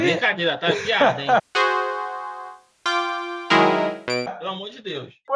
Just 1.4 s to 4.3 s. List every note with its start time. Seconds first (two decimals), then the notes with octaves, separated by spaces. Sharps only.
1.55 F#4 G#4 C5
2.86 F4 G5 D6
3.50 D#3 F#3 G#3 E4 G#4 A#4
4.08 B2 D7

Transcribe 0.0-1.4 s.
é brincadeira, tá? É piada, hein?